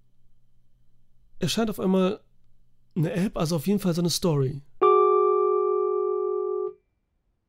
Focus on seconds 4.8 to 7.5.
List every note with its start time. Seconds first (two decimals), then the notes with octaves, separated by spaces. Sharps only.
4.82 F#4 G#4 D6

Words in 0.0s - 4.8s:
erscheint auf einmal eine App, also auf jeden Fall so eine Story,